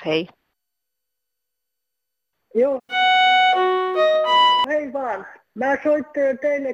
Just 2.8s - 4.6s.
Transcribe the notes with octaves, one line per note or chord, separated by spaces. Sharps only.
F#5
F#4
D#5
B5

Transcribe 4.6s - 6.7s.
hei vaan. Mä soittelen teille,